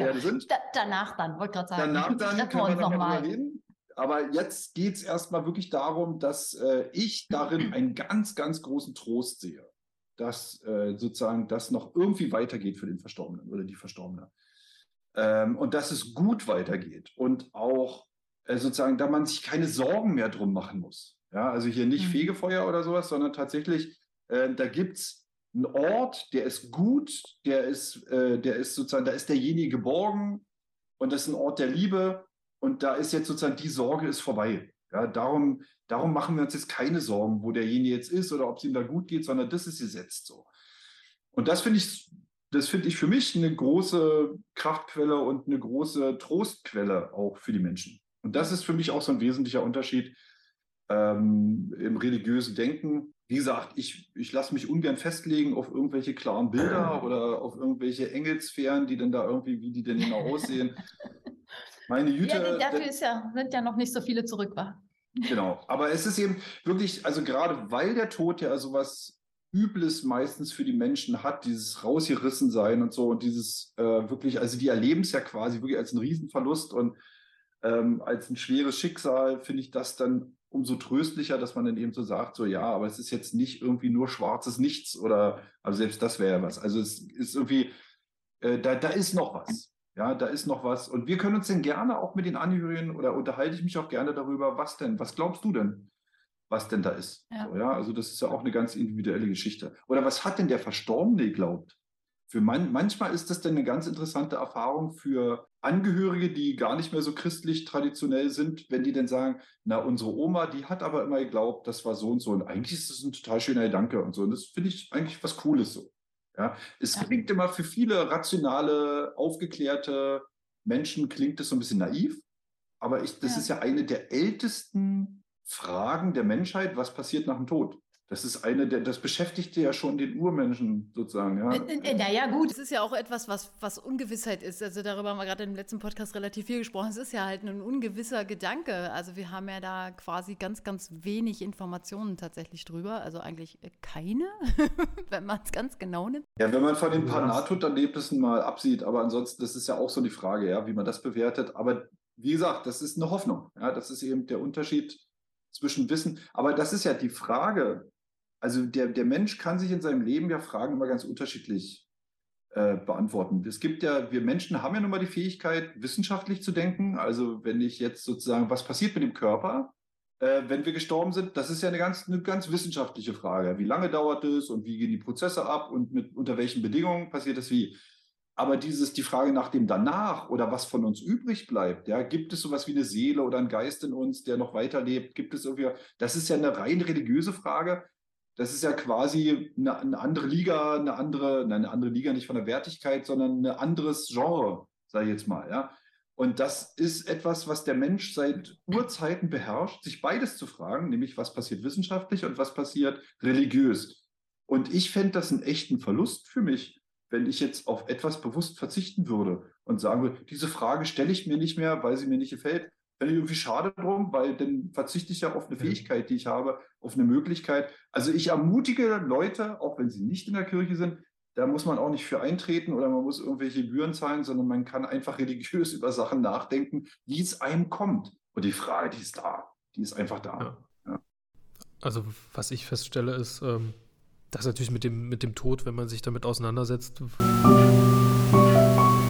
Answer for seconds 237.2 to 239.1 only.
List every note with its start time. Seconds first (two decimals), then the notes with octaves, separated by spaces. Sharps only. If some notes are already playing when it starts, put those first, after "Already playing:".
Already playing: A#2 F#3 E6
237.44 B2 G3 D6
238.33 G3 C#6
238.36 B2
238.55 E5
238.78 C#6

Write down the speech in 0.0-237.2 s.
genau. Erde sind. Da, danach dann, wollte gerade sagen. Danach dann können wir noch mal reden. Aber jetzt geht es erstmal wirklich darum, dass äh, ich darin einen ganz, ganz großen Trost sehe, dass äh, sozusagen das noch irgendwie weitergeht für den Verstorbenen oder die Verstorbene. Ähm, und dass es gut weitergeht und auch äh, sozusagen, da man sich keine Sorgen mehr drum machen muss. Ja, also hier nicht mhm. Fegefeuer oder sowas, sondern tatsächlich, äh, da gibt es einen Ort, der ist gut, der ist, äh, der ist sozusagen, da ist derjenige geborgen und das ist ein Ort der Liebe und da ist jetzt sozusagen die Sorge ist vorbei. Ja, darum, darum machen wir uns jetzt keine Sorgen, wo derjenige jetzt ist oder ob es ihm da gut geht, sondern das ist gesetzt so. Und das finde ich das finde ich für mich eine große Kraftquelle und eine große Trostquelle auch für die Menschen. Und das ist für mich auch so ein wesentlicher Unterschied ähm, im religiösen Denken. Wie gesagt, ich, ich lasse mich ungern festlegen auf irgendwelche klaren Bilder oder auf irgendwelche Engelsphären, die dann da irgendwie, wie die denn genau aussehen. Meine Jüte. Ja, dafür ist ja, sind ja noch nicht so viele zurück, war. Genau, aber es ist eben wirklich, also gerade weil der Tod ja sowas Übles meistens für die Menschen hat, dieses rausgerissen sein und so und dieses äh, wirklich, also die erleben es ja quasi wirklich als einen Riesenverlust und ähm, als ein schweres Schicksal, finde ich das dann umso tröstlicher, dass man dann eben so sagt, so ja, aber es ist jetzt nicht irgendwie nur schwarzes Nichts oder, also selbst das wäre ja was. Also es ist irgendwie, äh, da, da ist noch was. Ja, da ist noch was. Und wir können uns denn gerne auch mit den Angehörigen oder unterhalte ich mich auch gerne darüber, was denn, was glaubst du denn? Was denn da ist. Ja. So, ja? Also das ist ja auch eine ganz individuelle Geschichte. Oder was hat denn der Verstorbene geglaubt? Für man, manchmal ist das dann eine ganz interessante Erfahrung für Angehörige, die gar nicht mehr so christlich traditionell sind, wenn die dann sagen, na, unsere Oma, die hat aber immer geglaubt, das war so und so. Und eigentlich ist das ein total schöner Gedanke und so. Und das finde ich eigentlich was Cooles so. Ja, es ja. klingt immer für viele rationale, aufgeklärte Menschen klingt das so ein bisschen naiv. Aber ich, das ja. ist ja eine der ältesten Fragen der Menschheit, was passiert nach dem Tod. Das ist eine der, das beschäftigte ja schon den Urmenschen sozusagen. Ja. Naja, gut. Es ist ja auch etwas, was, was Ungewissheit ist. Also darüber haben wir gerade im letzten Podcast relativ viel gesprochen. Es ist ja halt ein ungewisser Gedanke. Also wir haben ja da quasi ganz, ganz wenig Informationen tatsächlich drüber. Also eigentlich keine, wenn man es ganz genau nimmt. Ja, wenn man von den paar Nahtoderlebnissen mal absieht, aber ansonsten, das ist ja auch so die Frage, ja, wie man das bewertet. Aber wie gesagt, das ist eine Hoffnung. Ja, das ist eben der Unterschied zwischen Wissen. Aber das ist ja die Frage. Also der, der Mensch kann sich in seinem Leben ja Fragen immer ganz unterschiedlich äh, beantworten. Es gibt ja, wir Menschen haben ja nun mal die Fähigkeit, wissenschaftlich zu denken. Also wenn ich jetzt sozusagen, was passiert mit dem Körper? äh, wenn wir gestorben sind? Das ist ja eine ganz, eine ganz wissenschaftliche Frage. Wie lange dauert es und wie gehen die Prozesse ab und mit, unter welchen Bedingungen passiert das wie? Aber dieses, die Frage nach dem danach oder was von uns übrig bleibt, ja, gibt es sowas wie eine Seele oder einen Geist in uns, der noch weiterlebt? Gibt es irgendwie, das ist ja eine rein religiöse Frage. Das ist ja quasi eine, eine andere Liga, eine andere, nein, eine andere Liga nicht von der Wertigkeit, sondern ein anderes Genre, sage ich jetzt mal, ja. Und das ist etwas, was der Mensch seit Urzeiten beherrscht, sich beides zu fragen, nämlich was passiert wissenschaftlich und was passiert religiös. Und ich fände das einen echten Verlust für mich, wenn ich jetzt auf etwas bewusst verzichten würde und sagen würde, diese Frage stelle ich mir nicht mehr, weil sie mir nicht gefällt. Fände ich irgendwie schade drum, weil dann verzichte ich ja auf eine Fähigkeit, die ich habe, auf eine Möglichkeit. Also ich ermutige Leute, auch wenn sie nicht in der Kirche sind, da muss man auch nicht für eintreten oder man muss irgendwelche Gebühren zahlen, sondern man kann einfach religiös über Sachen nachdenken, wie es einem kommt. Und die Frage, die ist da. Die ist einfach da. Ja. Ja. Also was ich feststelle ist, ähm, das natürlich mit dem, mit dem Tod, wenn man sich damit auseinandersetzt,